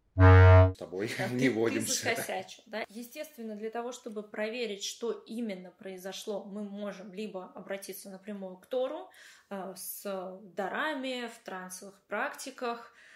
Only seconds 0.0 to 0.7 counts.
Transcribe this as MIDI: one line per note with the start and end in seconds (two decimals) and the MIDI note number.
0.19 0.62 42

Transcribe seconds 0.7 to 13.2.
тобой Да, не ты- водимся. Ты закосячил, да? Естественно, для того, чтобы проверить, что именно произошло, мы можем либо обратиться напрямую к Тору э, с дарами, в трансовых практиках